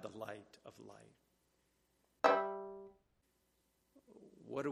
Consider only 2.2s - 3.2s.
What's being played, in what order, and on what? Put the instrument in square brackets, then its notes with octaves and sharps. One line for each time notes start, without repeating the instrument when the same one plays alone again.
[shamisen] G3 E5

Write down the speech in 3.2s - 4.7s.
What do